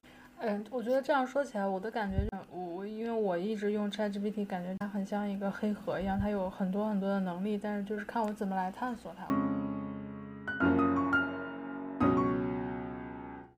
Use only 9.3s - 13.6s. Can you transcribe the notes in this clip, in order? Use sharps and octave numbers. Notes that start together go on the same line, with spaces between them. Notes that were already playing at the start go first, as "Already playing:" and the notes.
Already playing: F2 C#3 G#3 C#4 C#6
F#6
F#1 F#2 F3 A#3 C#4 F6
D#6
C#6
F6
C#2 B2 F#3 C#4 D#6
C#6